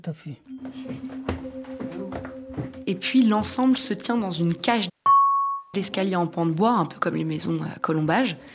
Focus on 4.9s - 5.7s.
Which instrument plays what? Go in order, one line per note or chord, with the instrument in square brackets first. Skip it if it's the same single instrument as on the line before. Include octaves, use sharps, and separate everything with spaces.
[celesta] C#6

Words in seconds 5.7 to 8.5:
d'escalier en pan de bois, un peu comme les maisons à colombage,